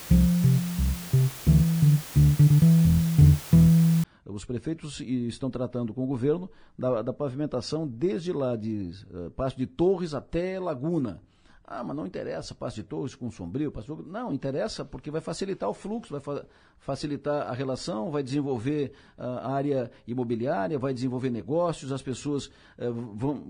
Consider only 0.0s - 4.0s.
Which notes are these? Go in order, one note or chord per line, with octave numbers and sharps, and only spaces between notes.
C2 F3
C3
C2
C3
D2 E3
D3
D2 D3
D3
D3
E3
E1
E2 D3
E1 E3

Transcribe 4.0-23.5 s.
Os prefeitos estão tratando com o governo da, da pavimentação desde lá de uh, Passo de Torres até Laguna. Ah, mas não interessa, passe de torres com sombrio, passe de... Não, interessa porque vai facilitar o fluxo, vai fa facilitar a relação, vai desenvolver a área imobiliária, vai desenvolver negócios, as pessoas uh, vão,